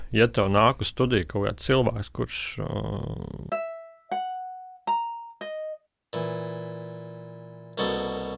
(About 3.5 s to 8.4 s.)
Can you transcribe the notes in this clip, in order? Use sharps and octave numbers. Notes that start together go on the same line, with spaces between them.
E5
F#5
A#5
D#5
A#2 E3
C2 B2 A#3 F#4 A4 C6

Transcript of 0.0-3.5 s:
ja tev nāk uz studiju kaut kāds cilvēks, kurš uh,